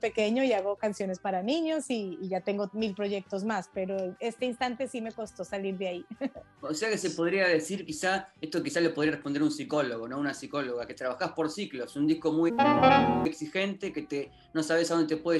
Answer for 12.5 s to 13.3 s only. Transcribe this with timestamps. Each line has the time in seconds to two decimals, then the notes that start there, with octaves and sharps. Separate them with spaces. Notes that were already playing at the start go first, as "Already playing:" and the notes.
Already playing: A#3
12.58 B2 C#4
12.64 D4
12.77 E2
12.82 C4
12.90 C#4
12.96 A#3